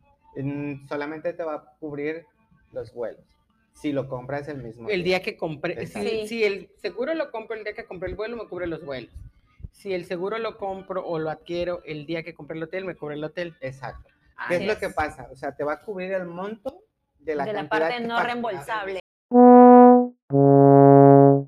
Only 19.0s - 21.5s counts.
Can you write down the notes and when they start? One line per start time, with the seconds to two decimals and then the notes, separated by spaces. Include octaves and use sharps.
19.34 B3
20.33 C#3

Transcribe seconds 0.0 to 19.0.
solamente te va a cubrir los vuelos. Si lo compras el mismo El día que compré, si, si el seguro lo compro el día que compré el vuelo, me cubre los vuelos. Si el seguro lo compro o lo adquiero el día que compré el hotel, me cubre el hotel. Exacto. ¿Qué es lo que pasa? O sea, te va a cubrir el monto de la, De la parte que no reembolsable.